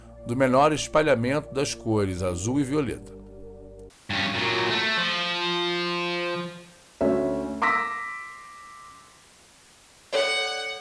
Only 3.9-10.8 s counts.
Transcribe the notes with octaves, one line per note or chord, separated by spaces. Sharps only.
G2 C#4
A#2 F#3
A3
F3
D2 C#4 E5
C6 D6 E6 A#6 B6
A4 C#5 D5 F#5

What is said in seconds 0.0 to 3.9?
do menor espalhamento das cores azul e violeta.